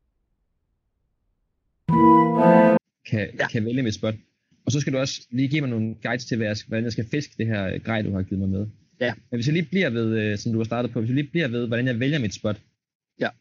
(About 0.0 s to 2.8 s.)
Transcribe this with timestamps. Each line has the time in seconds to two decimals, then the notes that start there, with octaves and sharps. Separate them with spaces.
1.89 E3 A#3 B5
2.36 F3 A3 B3 C5 E5 A5